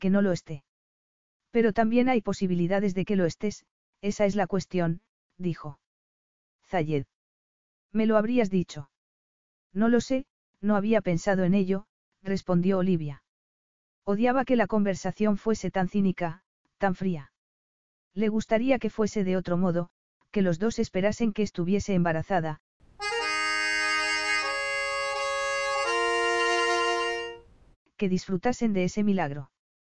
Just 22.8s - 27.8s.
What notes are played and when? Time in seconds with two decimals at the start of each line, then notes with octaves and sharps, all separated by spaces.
23.01 G#4
23.11 A#4
23.20 D#4 G#4
24.42 G#4 C#5
25.15 G#4 C#5
25.76 G#4
25.85 F4 A#4